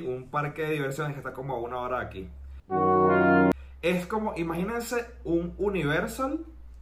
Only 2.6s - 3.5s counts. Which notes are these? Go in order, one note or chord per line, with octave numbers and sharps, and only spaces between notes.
F#2 D#3 F#4
F4